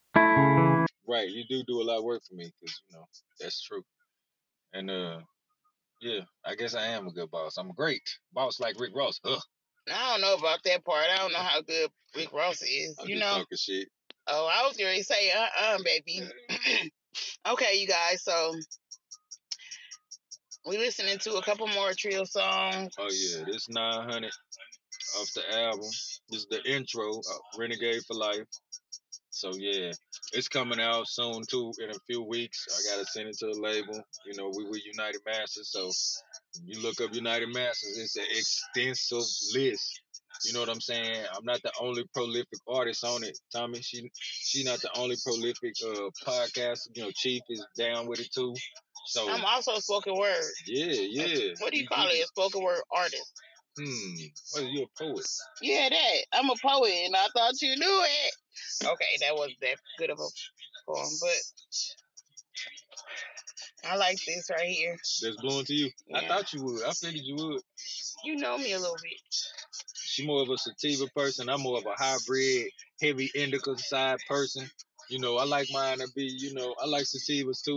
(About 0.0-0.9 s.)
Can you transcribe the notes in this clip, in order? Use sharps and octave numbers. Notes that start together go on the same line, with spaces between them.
A3 E4
C#3
E3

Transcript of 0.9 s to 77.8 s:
right, you do do a lot of work for me because you know that's true, and uh, yeah, I guess I am a good boss. I'm a great boss, like Rick Ross. Ugh. I don't know about that part. I don't know how good Rick Ross is. I'm you know. Oh, I was to say, uh, uh baby. okay, you guys. So we listening to a couple more Trill songs. Oh yeah, this 900 off the album. This is the intro, uh, Renegade for Life. So yeah, it's coming out soon too. In a few weeks, I gotta send it to the label. You know, we were United Masters, so you look up United Masters. It's an extensive list you know what I'm saying? I'm not the only prolific artist on it, Tomii. She she not the only prolific uh podcast. You know, Chief is down with it too. So I'm also a spoken word. Yeah, yeah. What do you, call it? A spoken word artist. Hmm. What are you a poet? Yeah, that. I'm a poet, and I thought you knew it. Okay, that was that good of a poem, but I like this right here. That's blowing to you. Yeah. I thought you would. I figured you would. You know me a little bit. More of a sativa person. I'm more of a hybrid, heavy indica side person. You know, I like mine to be, you know, I like sativas too.